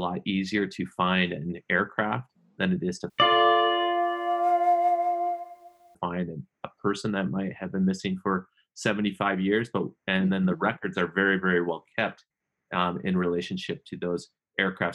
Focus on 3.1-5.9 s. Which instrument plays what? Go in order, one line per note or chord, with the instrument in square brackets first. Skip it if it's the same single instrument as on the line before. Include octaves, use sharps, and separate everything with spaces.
[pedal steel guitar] F4 D5 [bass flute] A4
[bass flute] F5